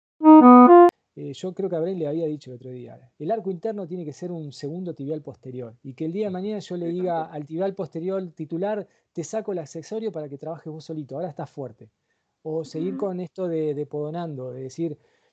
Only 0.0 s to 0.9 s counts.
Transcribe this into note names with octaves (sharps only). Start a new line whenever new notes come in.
D#4
B3
F4